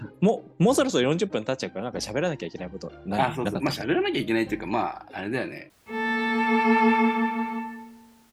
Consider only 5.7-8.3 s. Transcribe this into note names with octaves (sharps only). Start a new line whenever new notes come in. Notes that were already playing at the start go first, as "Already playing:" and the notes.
A#3 A4